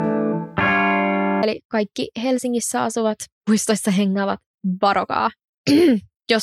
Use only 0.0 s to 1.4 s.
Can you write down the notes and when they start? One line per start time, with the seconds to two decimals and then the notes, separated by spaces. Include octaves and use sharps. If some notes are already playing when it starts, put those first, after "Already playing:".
Already playing: E3 A3 D4
0.58 G3 D4 F4 C#5